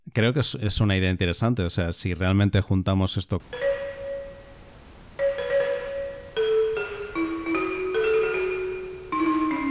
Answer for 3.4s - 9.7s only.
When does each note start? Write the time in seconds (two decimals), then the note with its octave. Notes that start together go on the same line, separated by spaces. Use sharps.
3.53 B4
3.62 C#5
5.19 C#5
5.38 B4
5.50 C#5
5.60 B4
6.37 A4
6.77 G#4
7.15 E4
7.46 E4
7.55 F#4
7.94 A4
8.04 G#4
8.14 F#4
8.23 G#4
8.34 F#4
9.12 D#4
9.20 E4
9.26 D#4
9.51 C#4